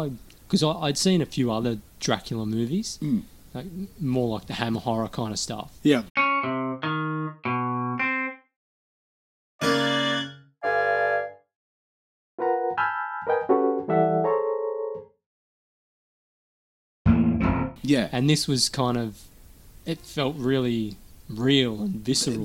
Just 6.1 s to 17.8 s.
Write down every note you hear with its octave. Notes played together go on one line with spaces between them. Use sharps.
C#4
C3
D#3
B2
C4
C#3 A#3 D#4 A#4 D5 F#6 G#6 A6
G2 D3 D5 F5 G#5
F4 A#4 B4 F#5 A#5
G#5 A5 B5 E6 F6 G6
A#4 B4 D#5 G5 G#5
C#4 F#4 G4 A4 B4
E3 G3 A4 D5 E5 F#5
G#4 A4 C5 C#5 A#5
E2 A2 A#3
D#1 C2 F2 F3